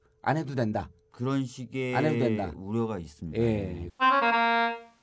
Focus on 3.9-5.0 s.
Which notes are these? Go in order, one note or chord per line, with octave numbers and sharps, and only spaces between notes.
C4
C#4
A#3
A#3